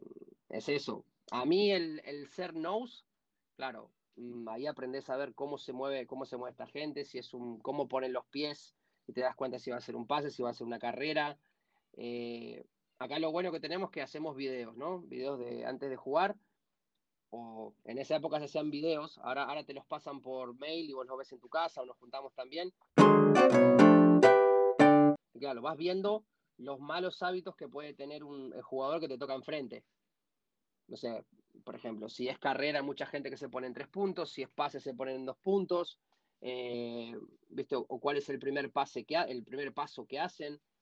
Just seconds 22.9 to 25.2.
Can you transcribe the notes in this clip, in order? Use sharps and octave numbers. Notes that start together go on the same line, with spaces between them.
D3 D#3 F#3 G#3 G#4 C6
C4 D#4 F#4 D5
C2 B2 C#5
F3 A3 D4 G4
G4 B4 E5 F#5 G5
D3 D5 G5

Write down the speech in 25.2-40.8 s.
Y claro, vas viendo los malos hábitos que puede tener un jugador que te toca enfrente. No sé, por ejemplo, si es carrera, mucha gente que se pone en tres puntos, si es pase, se pone en dos puntos, eh, ¿viste? O, cuál es el primer, pase que el primer paso que hacen.